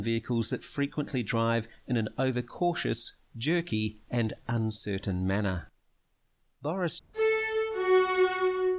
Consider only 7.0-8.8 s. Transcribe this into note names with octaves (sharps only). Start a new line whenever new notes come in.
A4
F#4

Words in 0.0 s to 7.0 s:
vehicles that frequently drive in an overcautious, jerky, and uncertain manner. Boris